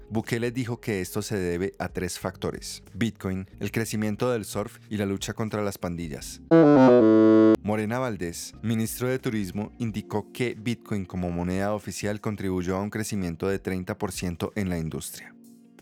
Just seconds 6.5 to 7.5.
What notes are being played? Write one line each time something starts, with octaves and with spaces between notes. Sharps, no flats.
E3
D3
C3
B2
A2